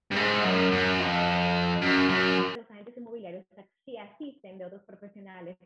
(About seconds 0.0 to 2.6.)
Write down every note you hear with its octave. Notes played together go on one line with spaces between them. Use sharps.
G2
G#2
F#2
F#2
F2
F#2
F#2